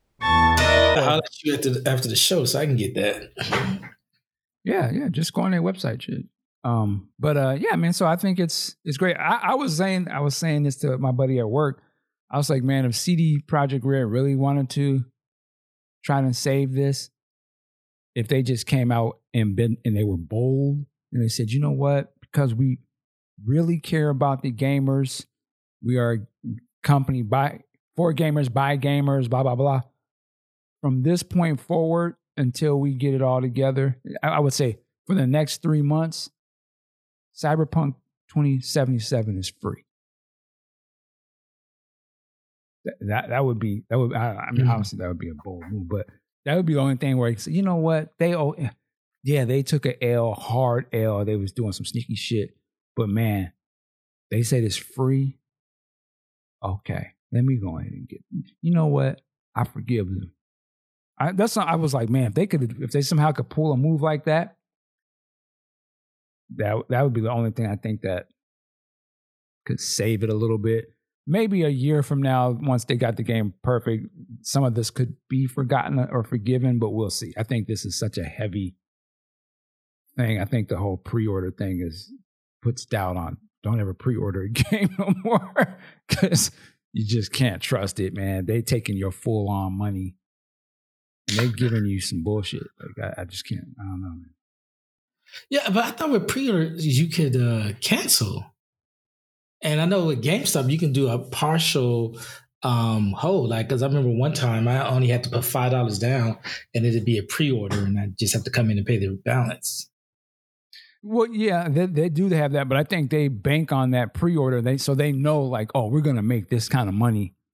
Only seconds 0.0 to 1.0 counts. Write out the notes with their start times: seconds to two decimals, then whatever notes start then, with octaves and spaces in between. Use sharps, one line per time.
0.22 E2 A5 C#6 A6
0.57 D4 E4 A#4 D#5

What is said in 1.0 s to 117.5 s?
I'll let you after the, after the show so I can get that. Yeah, yeah. Just go on their website, shit. Um, but uh, yeah, man. So I think it's it's great. I, I was saying I was saying this to my buddy at work. I was like, man, if CD Projekt Red really wanted to try to save this, if they just came out and been and they were bold and they said, you know what, because we really care about the gamers, we are a company by for gamers by gamers, blah blah blah. From this point forward until we get it all together, I would say for the next three months, Cyberpunk 2077 is free. That, that, that would be that would I, I mean mm-hmm. obviously that would be a bold move, but that would be the only thing where say, you know what they oh yeah they took a L hard L they was doing some sneaky shit, but man they said it's free. Okay, let me go ahead and get. You know what? I forgive them. I, that's not, I was like, man, if they could, if they somehow could pull a move like that, that that would be the only thing I think that could save it a little bit maybe a year from now, once they got the game perfect, some of this could be forgotten or forgiven, but we'll see. I think this is such a heavy thing. I think the whole pre-order thing is puts doubt on. Don't ever pre-order a game no more because you just can't trust it, man. They taking your full on money and they giving you some bullshit. Like I, I, just can't. I don't know, man. Yeah, but I thought with pre-orders you could uh, cancel. And I know with GameStop, you can do a partial um hold. Like, because I remember one time I only had to put five dollars down, and it'd be a pre-order, and I just have to come in and pay the balance. Well, yeah, they, they do have that, but I think they bank on that pre-order. They so they know like, oh, we're gonna make this kind of money.